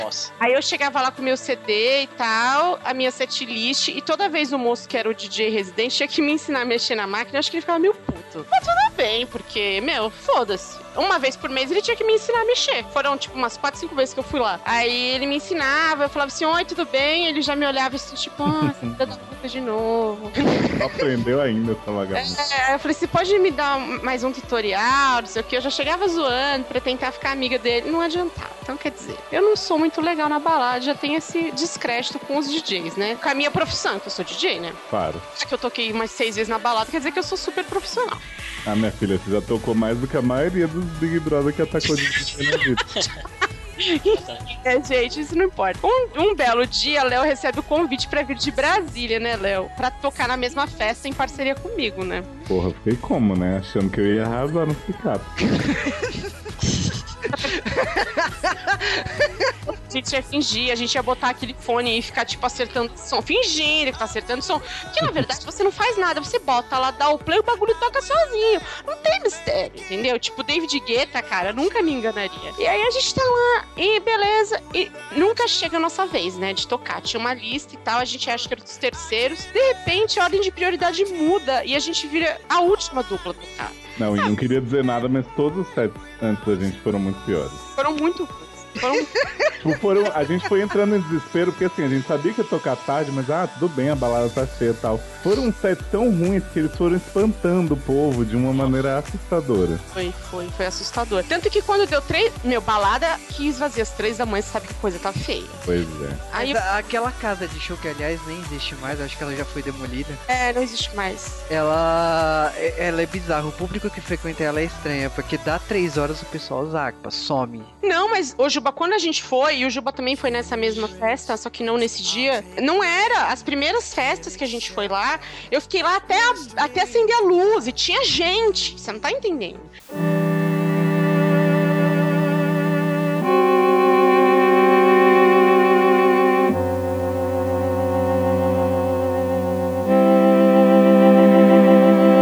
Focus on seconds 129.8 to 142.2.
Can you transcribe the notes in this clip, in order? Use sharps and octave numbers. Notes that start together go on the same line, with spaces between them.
E3 G3 D4
G3 C4 F#4
F#2 F#3 C4
G3 C4 E4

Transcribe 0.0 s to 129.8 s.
Nossa. Aí eu chegava lá com o meu CD e tal, a minha setlist, e toda vez o moço que era o DJ residente tinha que me ensinar a mexer na máquina, acho que ele ficava meio puto. Mas tudo bem, porque, meu, foda-se. Uma vez por mês ele tinha que me ensinar a mexer. Foram, tipo, umas 4, 5 vezes que eu fui lá. Aí ele me ensinava, eu falava assim, oi, tudo bem? Ele já me olhava assim, tipo, ah, da puta de novo. Aprendeu ainda essa vagabunda. É, eu falei, você pode me dar mais um tutorial, não sei o que. Eu já chegava zoando pra tentar ficar amiga dele. Não adiantava. Então, quer dizer, eu não sou muito legal na balada, já tenho esse descrédito com os DJs, né? Com a minha profissão, que eu sou DJ, né? Claro. Já que eu toquei umas seis vezes na balada, quer dizer que eu sou super profissional. Ah, minha filha, você já tocou mais do que a maioria dos Big Brother que atacou de. É, gente, isso não importa. Um, um belo dia, Léo recebe o convite pra vir de Brasília, né, Léo? Pra tocar na mesma festa em parceria comigo, né? Porra, fiquei como, né? Achando que eu ia arrasar no picape. A gente ia fingir, a gente ia botar aquele fone e ficar, tipo, acertando som, fingindo que tá acertando som. Que na verdade você não faz nada, você bota lá, dá o play, o bagulho toca sozinho. Não tem mistério, entendeu? Tipo, David Guetta, cara, nunca me enganaria. E aí a gente tá lá, e beleza, e nunca chega a nossa vez, né, de tocar. Tinha uma lista e tal, a gente acha que era dos terceiros. De repente, a ordem de prioridade muda e a gente vira a última dupla a tocar. Não, e não queria dizer nada, mas todos os sets antes da gente foram muito piores. Foram muito. Foram foram, a gente foi entrando em desespero, porque assim, a gente sabia que ia tocar tarde, mas ah, tudo bem, a balada tá cheia e tal. Foram uns sets tão ruins que eles foram espantando o povo de uma maneira assustadora. Foi, foi, foi assustador. Tanto que quando deu três. Meu, balada que esvazia às três da manhã, você sabe que coisa tá feia. Pois é. Aí, Mas aquela casa de show, que aliás nem existe mais, acho que ela já foi demolida. é, não existe mais. Ela, é- ela é bizarra. O público que frequenta ela é estranha, porque dá três horas o pessoal zaca, some. Não, mas o Juba, quando a gente foi, e o Juba também foi nessa mesma festa, só que não nesse dia, não era. As primeiras festas que a gente foi lá, eu fiquei lá até, a- até acender a luz, e tinha gente. Você não tá entendendo?